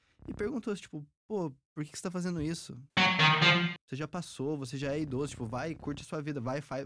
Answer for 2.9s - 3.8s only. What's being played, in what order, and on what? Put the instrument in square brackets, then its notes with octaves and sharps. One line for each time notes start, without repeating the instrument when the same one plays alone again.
[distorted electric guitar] F#3
D#3
F3